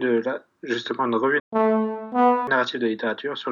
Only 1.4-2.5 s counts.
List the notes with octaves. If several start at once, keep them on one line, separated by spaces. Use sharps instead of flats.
A3
B3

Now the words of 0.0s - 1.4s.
de la, justement une revue